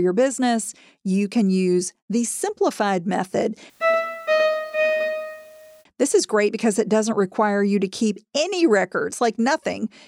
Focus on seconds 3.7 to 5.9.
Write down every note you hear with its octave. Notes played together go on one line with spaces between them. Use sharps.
E5
D#5
D#5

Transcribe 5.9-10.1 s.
This is great because it doesn't require you to keep any records, like nothing.